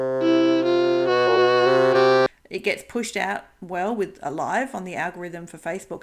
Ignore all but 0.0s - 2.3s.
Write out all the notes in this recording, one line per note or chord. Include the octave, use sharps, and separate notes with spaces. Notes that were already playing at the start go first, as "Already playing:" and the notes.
Already playing: C3
E4
F4
B2 F#4
A#2
B2
C3
C3 G4